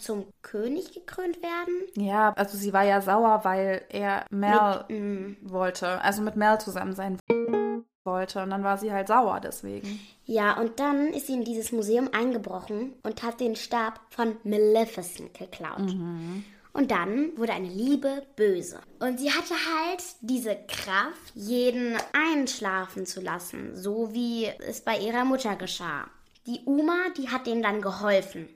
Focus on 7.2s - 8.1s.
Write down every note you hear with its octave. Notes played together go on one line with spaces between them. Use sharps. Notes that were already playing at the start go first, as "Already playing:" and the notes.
A#3 A#4
A#3
G#4